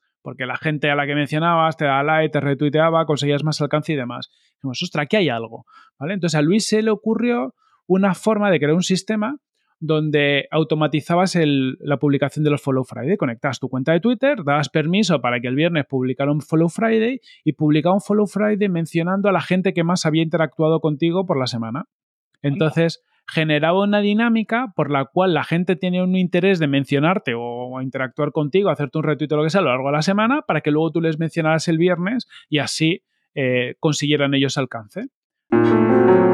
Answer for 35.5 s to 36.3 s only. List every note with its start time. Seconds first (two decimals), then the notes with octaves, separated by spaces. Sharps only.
35.52 A#2 D#4
35.71 A3
35.89 C4 F#4
36.08 F#3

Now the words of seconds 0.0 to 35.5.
porque la gente a la que mencionabas te daba like, te retuiteaba, conseguías más alcance y demás. Dijimos, ostras, aquí hay algo. ¿Vale? Entonces a Luis se le ocurrió una forma de crear un sistema donde automatizabas la publicación de los Follow Friday. Conectabas tu cuenta de Twitter, dabas permiso para que el viernes publicara un Follow Friday y publicaba un Follow Friday mencionando a la gente que más había interactuado contigo por la semana. Entonces, generaba una dinámica por la cual la gente tiene un interés de mencionarte o interactuar contigo, hacerte un retweet o lo que sea a lo largo de la semana, para que luego tú les mencionaras el viernes y así eh, consiguieran ellos alcance.